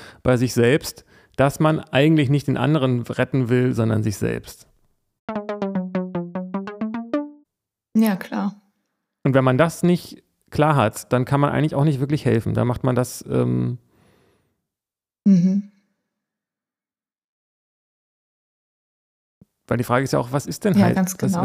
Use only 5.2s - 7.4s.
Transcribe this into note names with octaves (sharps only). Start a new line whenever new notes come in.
A3
G#3
G#3
G3
F#3
F#3
F3
F#3
G3
G#3
A3
A#3
D4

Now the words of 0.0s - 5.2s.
bei sich selbst, dass man eigentlich nicht den anderen retten will, sondern sich selbst.